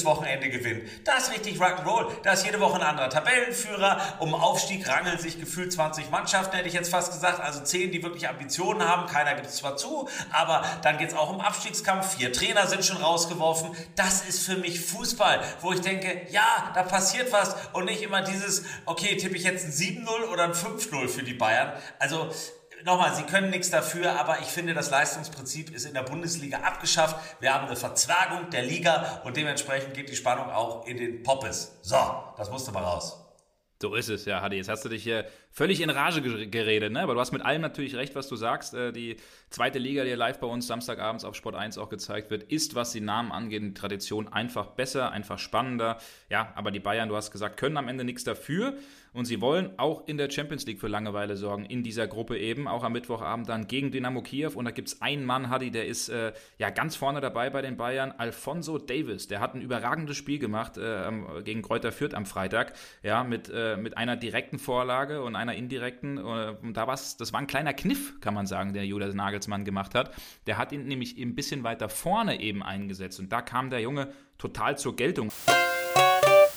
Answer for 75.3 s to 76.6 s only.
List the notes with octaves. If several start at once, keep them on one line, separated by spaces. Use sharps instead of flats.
F4 F#4 C5
F#4 C#5
G4 D5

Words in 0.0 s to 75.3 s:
Wochenende gewinnt. Das ist richtig Rock'n'Roll. Da ist jede Woche ein anderer Tabellenführer. Um Aufstieg rangeln sich gefühlt 20 Mannschaften, hätte ich jetzt fast gesagt. Also 10, die wirklich Ambitionen haben. Keiner gibt es zwar zu, aber dann geht es auch um Abstiegs Abstiegskampf, vier Trainer sind schon rausgeworfen. Das ist für mich Fußball, wo ich denke, ja, da passiert was und nicht immer dieses, okay, tippe ich jetzt ein 7-0 oder ein 5-0 für die Bayern. Also nochmal, sie können nichts dafür, aber ich finde, das Leistungsprinzip ist in der Bundesliga abgeschafft. Wir haben eine Verzwergung der Liga und dementsprechend geht die Spannung auch in den Poppes. So, das musste mal raus. So ist es, ja, Hadi. Jetzt hast du dich hier völlig in Rage geredet, ne? Aber du hast mit allem natürlich recht, was du sagst. Äh, die zweite Liga, die live bei uns Samstagabends auf Sport 1 auch gezeigt wird, ist, was die Namen angeht, die Tradition einfach besser, einfach spannender. Ja, aber die Bayern, du hast gesagt, können am Ende nichts dafür. Und sie wollen auch in der Champions League für Langeweile sorgen, in dieser Gruppe eben, auch am Mittwochabend dann gegen Dynamo Kiew. Und da gibt's einen Mann, Hadi, der ist äh, ja ganz vorne dabei bei den Bayern, Alfonso Davis. Der hat ein überragendes Spiel gemacht äh, gegen Kräuter Fürth am Freitag, ja, mit, äh, mit einer direkten Vorlage und einer indirekten. Äh, und da war's, das war ein kleiner Kniff, kann man sagen, der Julius Nagelsmann gemacht hat. Der hat ihn nämlich ein bisschen weiter vorne eben eingesetzt. Und da kam der Junge total zur Geltung.